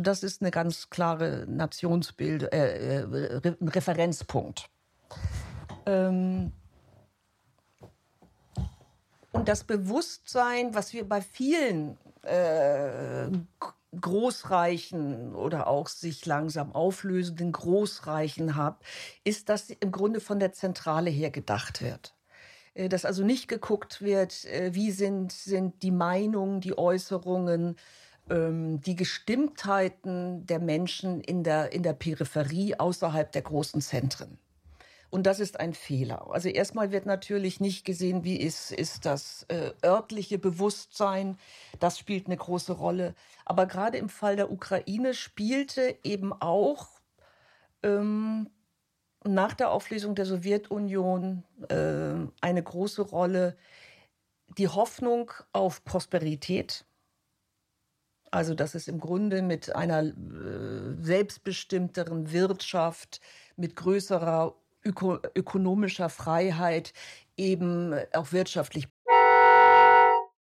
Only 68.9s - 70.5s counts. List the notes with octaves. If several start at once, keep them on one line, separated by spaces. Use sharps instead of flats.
G4 A4 B4 F#5 A#5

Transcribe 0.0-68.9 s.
das ist eine ganz klare Nationsbild, äh, äh, Referenzpunkt. Ähm, und das Bewusstsein, was wir bei vielen äh, Großreichen oder auch sich langsam auflösenden Großreichen haben, ist, dass im Grunde von der Zentrale her gedacht wird. Äh, dass also nicht geguckt wird, äh, wie sind, sind die Meinungen, die Äußerungen, ähm, die Gestimmtheiten der Menschen in der, in der Peripherie außerhalb der großen Zentren. Und das ist ein Fehler. Also erstmal wird natürlich nicht gesehen, wie ist, ist das äh, örtliche Bewusstsein. Das spielt eine große Rolle. Aber gerade im Fall der Ukraine spielte eben auch ähm, nach der Auflösung der Sowjetunion äh, eine große Rolle die Hoffnung auf Prosperität. Also, dass es im Grunde mit einer äh, selbstbestimmteren Wirtschaft, mit größerer öko ökonomischer Freiheit eben auch wirtschaftlich